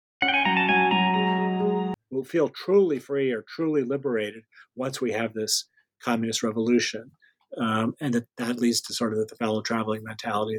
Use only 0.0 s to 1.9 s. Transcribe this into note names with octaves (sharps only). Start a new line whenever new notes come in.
C#4 F#5
G5
G#5
F#3 A#5
A5
F#3 G#5
F#3 A#5
G#3 A#5
G#3
G#3